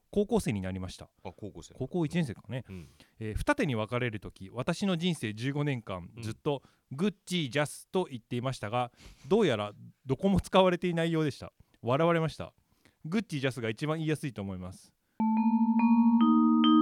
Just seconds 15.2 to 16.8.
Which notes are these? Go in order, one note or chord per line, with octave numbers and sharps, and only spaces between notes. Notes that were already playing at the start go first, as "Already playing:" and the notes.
Already playing: A3
A#3
A#3
D#4
D#4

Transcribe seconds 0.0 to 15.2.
高校生になりました。あ高校生。高校1年生かね、うん。えー二手に分かれる時私の人生15年間うん。ずっとグッチージャスと言っていましたがどうやらどこも使われていないようでした。笑われました。グッチージャスが一番言いやすいと思います。